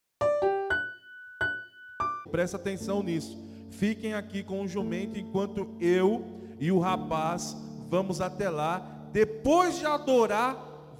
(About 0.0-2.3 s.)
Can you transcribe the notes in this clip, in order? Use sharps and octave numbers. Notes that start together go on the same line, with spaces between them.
D5
G4
F#6
F#6
D6